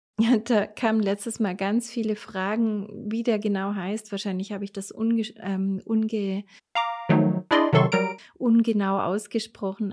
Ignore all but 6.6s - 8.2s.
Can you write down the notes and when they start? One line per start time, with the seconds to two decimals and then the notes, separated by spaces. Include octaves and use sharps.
6.75 F5 A#5 D6
7.09 D#3 F3 F#3 A3 D#4
7.51 D4 E4 G#4 D5 D#5 C6
7.73 C3 D#3 F#3 A4 C6 C#6
7.92 F#3 G3 A#4 A#5 D7